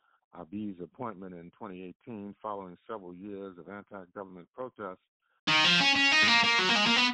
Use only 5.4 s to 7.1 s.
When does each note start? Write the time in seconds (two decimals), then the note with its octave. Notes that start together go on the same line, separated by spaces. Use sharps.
5.48 D#3
5.64 F3
5.80 C#4
5.96 C#4
6.12 D#4
6.22 G#3
6.28 A#3
6.44 A#3
6.59 F#3
6.69 A#3
6.75 G#3
6.86 A#3
6.96 B3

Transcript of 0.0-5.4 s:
Abiy's appointment in 2018, following several years of anti-government protests,